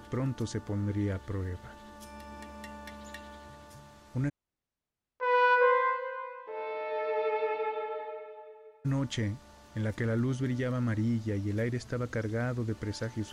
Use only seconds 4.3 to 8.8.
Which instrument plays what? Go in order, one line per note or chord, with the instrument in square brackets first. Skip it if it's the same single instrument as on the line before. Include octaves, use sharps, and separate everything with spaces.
[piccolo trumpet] B4
C5
[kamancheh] A4 D#5